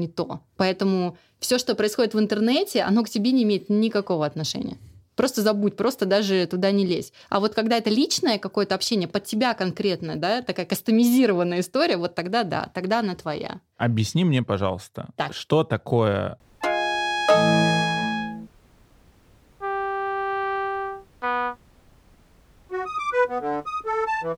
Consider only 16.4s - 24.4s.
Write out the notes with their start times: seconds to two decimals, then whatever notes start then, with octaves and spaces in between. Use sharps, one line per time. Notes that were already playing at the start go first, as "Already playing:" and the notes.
16.63 G#3 F4 G#5
17.28 A2 E3 A4 D#5
19.63 G4
21.22 B3
22.71 F#4
22.86 D#6
22.98 D6
23.12 B4
23.29 B3
23.41 D3
23.66 D#6
23.85 A4
24.07 A5
24.22 E3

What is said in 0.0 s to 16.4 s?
не то. Поэтому все, что происходит в интернете, оно к тебе не имеет никакого отношения. Просто забудь, просто даже туда не лезь. А вот когда это личное какое-то общение под тебя конкретно, да, такая кастомизированная история, вот тогда да, тогда она твоя. Объясни мне, пожалуйста, Так. что такое